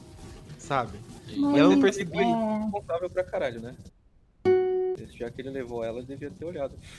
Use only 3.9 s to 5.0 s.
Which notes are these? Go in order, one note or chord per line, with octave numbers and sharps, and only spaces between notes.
F#4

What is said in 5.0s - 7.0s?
Já que ele levou ela, ele devia ter olhado,